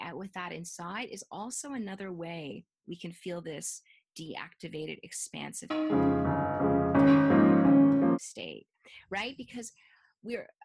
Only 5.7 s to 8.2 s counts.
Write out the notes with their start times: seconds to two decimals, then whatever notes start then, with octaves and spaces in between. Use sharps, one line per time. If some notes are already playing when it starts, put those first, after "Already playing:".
Already playing: D#4
5.90 F2 C#3 G#3
6.25 G1
6.59 F2 C#3 G#3
6.94 G#1 C#4
7.30 G#2 F3 A#3 D#4
7.65 G#1 C#4
8.02 F3 A#3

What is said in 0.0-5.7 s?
out with that inside is also another way we can feel this deactivated, expansive